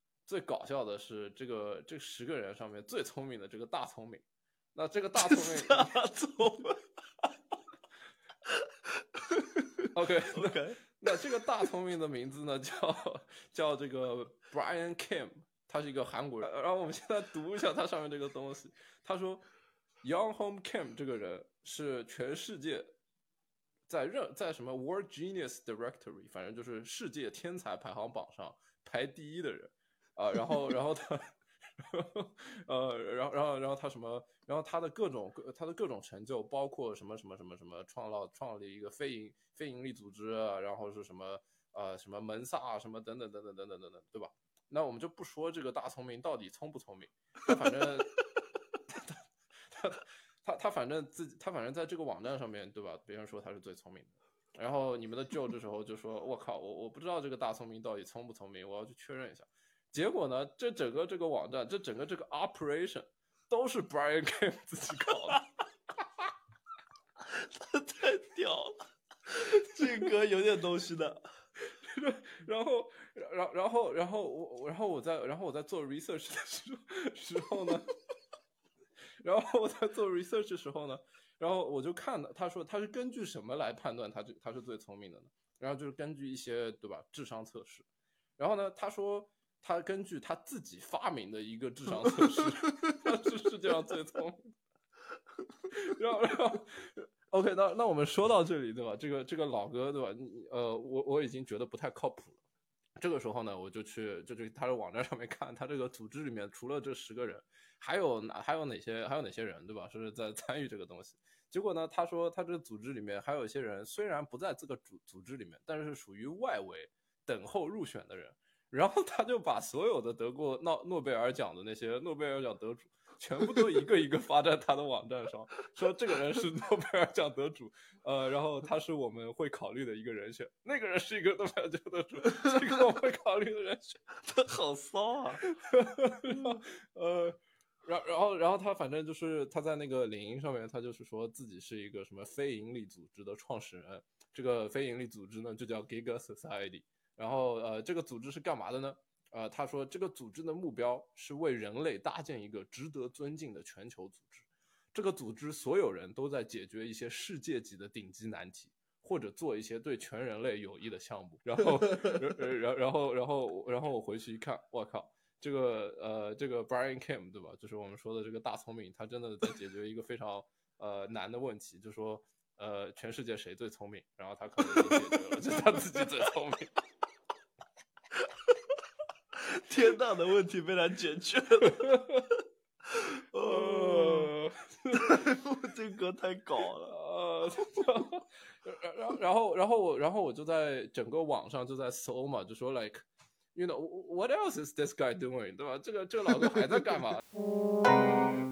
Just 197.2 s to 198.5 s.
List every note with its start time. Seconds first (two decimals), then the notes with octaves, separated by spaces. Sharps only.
197.36 G3 G#3
197.85 C3 A3 C4 B4 F#5 A#5